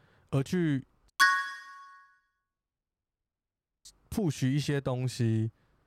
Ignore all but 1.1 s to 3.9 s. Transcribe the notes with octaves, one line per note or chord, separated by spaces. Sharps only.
C#6 F#6 G#6 A#6